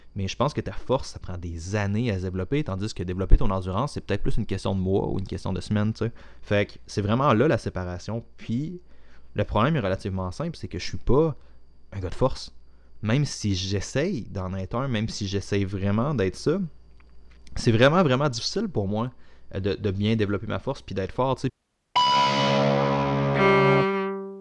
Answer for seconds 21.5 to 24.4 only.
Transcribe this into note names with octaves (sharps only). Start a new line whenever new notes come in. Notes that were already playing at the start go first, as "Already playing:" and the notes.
C#2 B5
G3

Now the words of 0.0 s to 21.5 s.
Mais je pense que ta force, ça prend des années à se développer, tandis que développer ton endurance, c'est peut-être plus une question de mois ou une question de semaines, tu sais. Fait que c'est vraiment là la séparation. Puis le problème est relativement simple, c'est que je suis pas un gars de force. Même si j'essaye d'en être un, même si j'essaye vraiment d'être ça, c'est vraiment, vraiment difficile pour moi de, bien développer ma force puis d'être fort, tu sais.